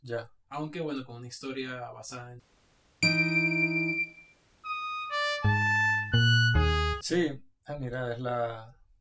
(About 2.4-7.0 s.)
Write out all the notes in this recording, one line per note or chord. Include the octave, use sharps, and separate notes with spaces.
E3 D#4 D7
D#6
D5
G#2 A5
A#2 F#6
D#2 G#4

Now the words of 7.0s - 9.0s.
Sí, ah, mira, es la...